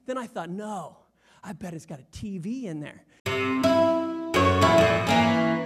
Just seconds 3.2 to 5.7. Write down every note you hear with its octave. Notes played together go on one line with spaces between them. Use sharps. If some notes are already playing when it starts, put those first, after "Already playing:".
C3
E4
F#2 C#5
E2 A#2 E4
F2 A#2
E3 A#3 C#4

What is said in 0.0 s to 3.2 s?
Then I thought, no, I bet it's got a TV in there.